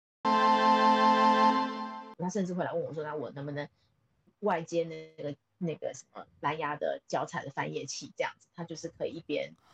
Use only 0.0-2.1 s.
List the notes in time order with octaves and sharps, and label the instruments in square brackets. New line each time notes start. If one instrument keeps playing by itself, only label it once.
[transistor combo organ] A3 C4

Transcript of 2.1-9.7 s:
他甚至会来问我说，那我能不能外接那个那个什么蓝牙的脚踩的翻页器这样子？它就是可以一边